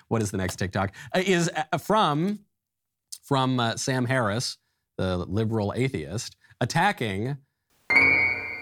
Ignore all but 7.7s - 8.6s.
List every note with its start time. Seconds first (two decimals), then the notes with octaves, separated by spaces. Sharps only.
7.90 C7
7.96 C#7
8.01 D7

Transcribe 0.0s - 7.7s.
What is the next TikTok? Uh, is uh, from from uh, Sam Harris, the liberal atheist, attacking